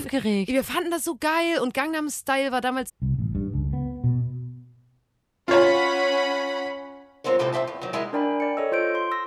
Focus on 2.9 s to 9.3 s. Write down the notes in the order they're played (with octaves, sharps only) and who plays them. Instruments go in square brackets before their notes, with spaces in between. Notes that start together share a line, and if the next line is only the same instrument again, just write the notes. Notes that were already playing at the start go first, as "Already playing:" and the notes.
[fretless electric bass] C2
A1
G2
C#2
B3
B2
[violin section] C#4 F#5 B5 [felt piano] F4 C#5
[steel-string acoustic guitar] G#3 C4 F4 A#4 C#5
A2 C3 G#3 F4 A4 C5
F2 E3 C4 E5 A5
E2
D#3 F#3
G#3 E4 A#4 D#5
[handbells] D4 A#4 D5 G5 G#5 B5
D5 C#7
A4 C#5 D#5 E6
F4 C5 G6 D7
C6
E6 A#6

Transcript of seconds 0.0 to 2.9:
aufgeregt. Wir fanden das so geil und Gangnam Style war damals